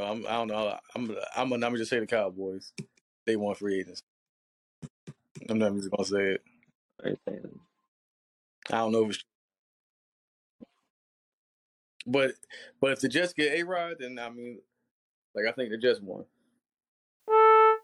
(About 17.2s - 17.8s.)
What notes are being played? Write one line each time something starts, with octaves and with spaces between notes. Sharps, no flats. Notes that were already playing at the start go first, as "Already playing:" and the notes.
A4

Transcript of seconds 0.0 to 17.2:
I'm I don't know. I'm I'm gonna, I'm gonna just say the Cowboys. They want free agents. I'm not even gonna say it. I ain't saying it. I don't know if it's but but if the Jets get A Rod, then I mean, like I think the Jets won